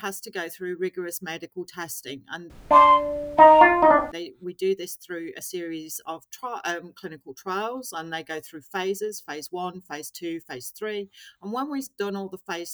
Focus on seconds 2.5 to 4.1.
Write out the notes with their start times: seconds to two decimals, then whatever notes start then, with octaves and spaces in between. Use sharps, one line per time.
2.71 D4 C6
3.38 D#4 A#5
3.61 F4
3.82 D#4
3.91 D4